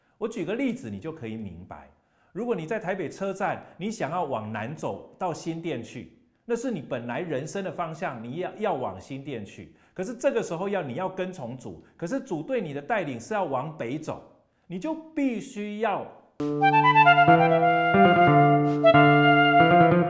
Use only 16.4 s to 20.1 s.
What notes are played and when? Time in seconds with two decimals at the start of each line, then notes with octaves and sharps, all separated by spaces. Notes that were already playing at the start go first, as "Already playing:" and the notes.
Already playing: D3
16.61 G5
16.72 A5
16.83 B5
16.94 A5
17.05 F5
17.16 F5
17.27 E3 F5
17.39 G5
17.49 E5
17.61 F5
17.94 G3
18.05 F3
18.16 F3
18.27 D3
18.84 E5
18.93 D3 F5
19.60 E3
19.71 F3
19.80 E3
19.91 F3